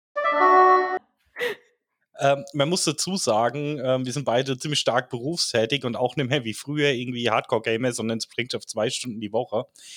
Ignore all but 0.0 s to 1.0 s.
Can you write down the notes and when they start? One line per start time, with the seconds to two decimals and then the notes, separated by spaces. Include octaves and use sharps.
0.16 D5
0.24 E5
0.32 D4
0.40 F#4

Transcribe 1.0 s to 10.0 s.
Ähm, man muss dazu sagen, ähm, wir sind beide ziemlich stark berufstätig und auch nicht mehr wie früher irgendwie Hardcore-Gamer, sondern es bringt auf zwei Stunden die Woche.